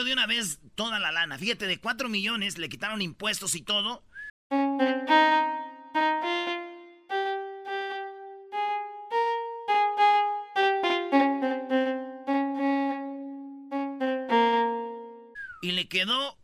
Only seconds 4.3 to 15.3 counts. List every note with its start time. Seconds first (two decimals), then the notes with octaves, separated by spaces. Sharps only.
4.51 C#4
4.79 C4
5.08 D#4
5.95 D#4
6.23 F4
7.10 G4
7.67 G4
8.53 G#4
9.11 A#4
9.69 G#4
9.98 G#4
10.56 G4
10.83 F4
11.12 C#4
11.42 C4
11.70 C4
12.27 C#4
12.57 C#4
13.72 C#4
14.00 C4
14.29 A#3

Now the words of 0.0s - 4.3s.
de una vez toda la lana. Fíjate, de 4 millones le quitaron impuestos y todo.